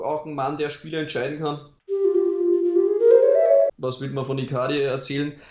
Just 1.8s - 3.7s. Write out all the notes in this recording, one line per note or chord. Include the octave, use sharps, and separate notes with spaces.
G4
F4
G4
F4
F4
F4
G4
G#4
A#4
C5
C#5
E5
C#5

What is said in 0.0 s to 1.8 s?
auch ein Mann, der Spiele entscheiden kann.